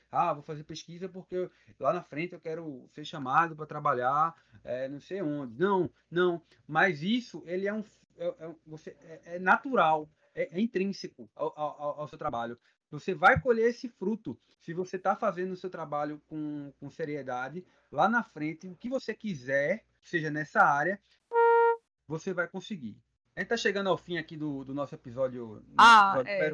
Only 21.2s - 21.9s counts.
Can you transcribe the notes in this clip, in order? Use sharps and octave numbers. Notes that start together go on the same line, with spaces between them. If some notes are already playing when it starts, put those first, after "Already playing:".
A#4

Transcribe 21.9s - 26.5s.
você vai conseguir. A gente está chegando ao fim aqui do, do nosso episódio, ah, episódio é.